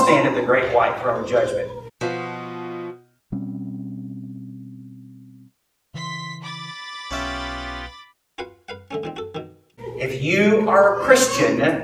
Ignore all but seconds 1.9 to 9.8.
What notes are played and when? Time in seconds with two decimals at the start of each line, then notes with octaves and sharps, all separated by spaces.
2.01 B2 F3 B3 F4
3.32 B2 G3 C4 C#4
5.94 C#3 E3 C6 B6
6.42 B5 D6 A6
7.11 B1 B3 C#4 F4 G4 E5
8.38 F4 F#4 B4 F5 F#5
8.69 B4 F5 F#5
8.91 D3 A3 C#4
9.03 A#2 D#3 C4
9.16 F#4 A4
9.35 B2 D#3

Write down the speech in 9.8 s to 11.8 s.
If you are a Christian,